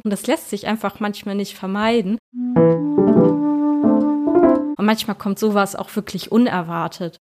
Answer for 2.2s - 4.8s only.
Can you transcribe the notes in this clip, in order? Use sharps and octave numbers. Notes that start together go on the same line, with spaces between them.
B3
E3
D4
G3
A3
E3 G3
A3 C4
E4
F4
C4 E4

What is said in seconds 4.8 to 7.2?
Und manchmal kommt sowas auch wirklich unerwartet.